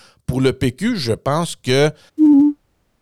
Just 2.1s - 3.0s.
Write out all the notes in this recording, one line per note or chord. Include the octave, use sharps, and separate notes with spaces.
D#4
D4
C#4
D4